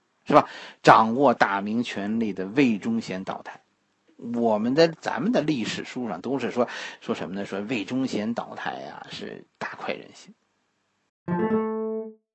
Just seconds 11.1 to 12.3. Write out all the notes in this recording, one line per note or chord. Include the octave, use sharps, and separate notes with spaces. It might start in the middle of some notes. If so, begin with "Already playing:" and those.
F3
A3
A3